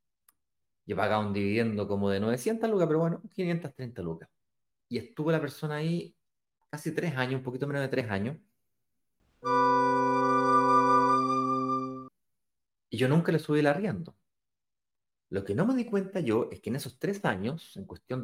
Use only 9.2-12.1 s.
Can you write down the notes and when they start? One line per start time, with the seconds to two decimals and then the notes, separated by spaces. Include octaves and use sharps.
9.45 C3 B4 D6